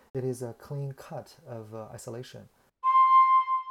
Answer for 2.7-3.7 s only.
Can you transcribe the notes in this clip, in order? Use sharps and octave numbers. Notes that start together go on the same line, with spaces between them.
C6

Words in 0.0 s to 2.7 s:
it is a clean cut of uh, isolation.